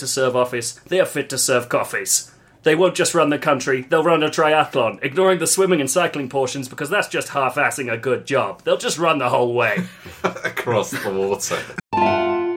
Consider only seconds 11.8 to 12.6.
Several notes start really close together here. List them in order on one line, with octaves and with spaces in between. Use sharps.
A5 F4 E5 F#5